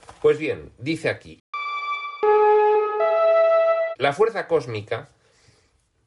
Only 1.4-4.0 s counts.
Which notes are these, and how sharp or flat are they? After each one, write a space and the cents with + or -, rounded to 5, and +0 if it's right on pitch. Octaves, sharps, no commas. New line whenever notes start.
D6 -15
G#4 +30
E5 +0